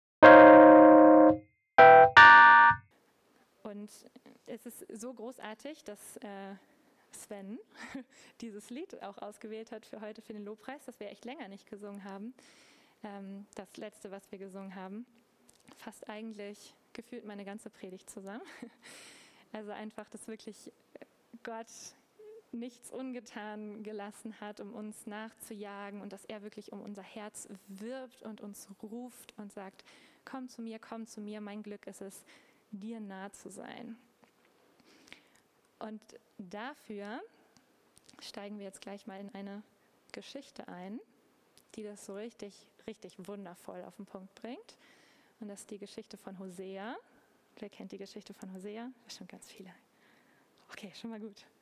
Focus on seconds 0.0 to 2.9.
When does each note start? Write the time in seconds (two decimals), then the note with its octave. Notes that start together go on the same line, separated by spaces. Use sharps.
0.23 D#4 C5 C#5 F5
1.78 B4 E5 G5
2.17 A#5 D6 F#6 G6 A6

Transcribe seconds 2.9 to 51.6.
Und es ist so großartig, dass äh, Sven dieses Lied auch ausgewählt hat für heute für den Lobpreis, das wir echt länger nicht gesungen haben. Ähm, das letzte, was wir gesungen haben, fasst eigentlich gefühlt meine ganze Predigt zusammen. Also einfach, dass wirklich Gott nichts ungetan gelassen hat, um uns nachzujagen und dass er wirklich um unser Herz wirbt und uns ruft und sagt, komm zu mir, komm zu mir, mein Glück ist es, dir nah zu sein. Und dafür steigen wir jetzt gleich mal in eine Geschichte ein, die das so richtig, richtig wundervoll auf den Punkt bringt. Und das ist die Geschichte von Hosea. Wer kennt die Geschichte von Hosea? Schon ganz viele. Okay, schon mal gut.